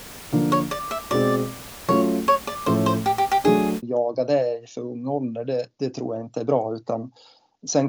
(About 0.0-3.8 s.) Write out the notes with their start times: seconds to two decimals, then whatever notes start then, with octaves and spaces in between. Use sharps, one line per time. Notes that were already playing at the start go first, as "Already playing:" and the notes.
0.32 D3 F3 A#3 D4
0.52 C#5
0.71 D5
0.91 E5
1.11 B2 G#3 C4 D5
1.88 F#3 A3 C#4 F4 C#5
2.28 C#5
2.47 D5
2.66 A2 F3 A3 C#4 C5
2.86 C5
3.06 G4
3.18 G4
3.31 G4
3.44 F#3 A3 D4 G#4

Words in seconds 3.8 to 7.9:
jaga det för ung ålder, det, det, tror jag inte är bra. Utan sen